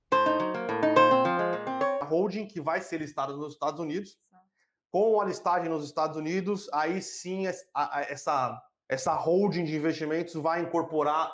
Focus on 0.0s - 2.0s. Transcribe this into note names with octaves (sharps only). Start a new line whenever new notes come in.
A2 C5
D#4
F#3
A#3
A2
D#4
A#2 C5
C4
F3
G#3
A#2
C4
C#5